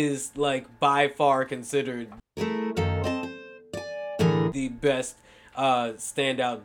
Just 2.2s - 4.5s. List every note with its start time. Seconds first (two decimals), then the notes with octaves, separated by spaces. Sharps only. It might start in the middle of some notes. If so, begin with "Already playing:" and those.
2.37 A3 E4 G#4 A#4
2.77 F#2 D#3 A4 D#5 F5
3.04 C4 D#5 A5
3.23 C5
3.73 D5 G#5
4.19 A2 D3 E3 G#4 A#4 G#5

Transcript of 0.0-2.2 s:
is like by far considered